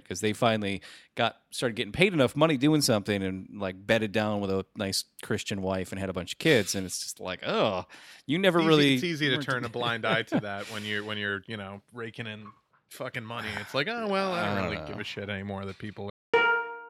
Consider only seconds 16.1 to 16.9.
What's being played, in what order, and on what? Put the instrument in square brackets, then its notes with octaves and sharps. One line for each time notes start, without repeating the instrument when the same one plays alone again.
[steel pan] A#4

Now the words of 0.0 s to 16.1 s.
Because they finally got started getting paid enough money doing something and like bedded down with a nice Christian wife and had a bunch of kids, and it's just like, oh, you never It's easy- really. it's easy to turn a blind eye to that when you're when you're you know raking in fucking money. It's like, oh well, I I don't don't really give a shit anymore that people